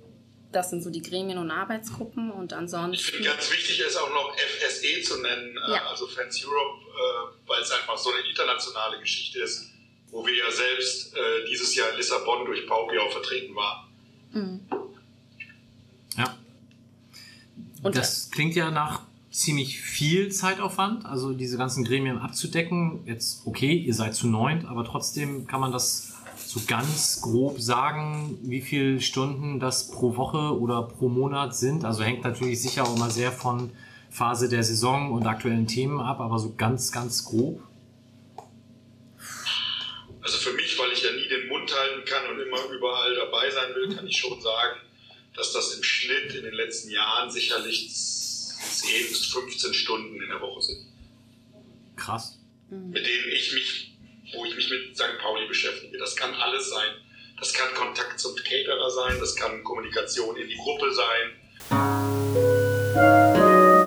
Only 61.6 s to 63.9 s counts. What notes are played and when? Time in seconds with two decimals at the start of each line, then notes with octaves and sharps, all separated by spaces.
61.71 G#2 C#3
62.35 B4
62.96 D#4 C#5 F5
63.35 F#3 G#3 F4 D5 D#5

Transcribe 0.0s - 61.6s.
das sind so die Gremien und Arbeitsgruppen und Ich ansonsten. finde ganz wichtig ist auch noch FSE zu nennen, äh, Ja. also Fans Europe, äh, weil es einfach so eine internationale Geschichte ist, wo wir ja selbst äh, dieses Jahr in Lissabon durch Paupi auch vertreten waren. Ja. Und das klingt ja nach ziemlich viel Zeitaufwand, also diese ganzen Gremien abzudecken. Jetzt, okay, ihr seid zu neunt, aber trotzdem kann man das so ganz grob sagen, wie viele Stunden das pro Woche oder pro Monat sind. Also hängt natürlich sicher auch immer sehr von Phase der Saison und aktuellen Themen ab, aber so ganz, ganz grob. Also für mich, weil ich ja nie den Mund halten kann und immer überall dabei sein will, kann ich schon sagen, dass das im Schnitt in den letzten Jahren sicherlich 10 bis 15 Stunden in der Woche sind, Krass. mit denen ich mich, wo ich mich mit St. Pauli beschäftige. Das kann alles sein. Das kann Kontakt zum Caterer sein, das kann Kommunikation in die Gruppe sein,